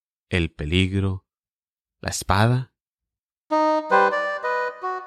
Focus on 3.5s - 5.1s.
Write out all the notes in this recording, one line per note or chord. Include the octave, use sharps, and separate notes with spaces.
D#4
G3 B4 C5
D5
B4 D#5
F#4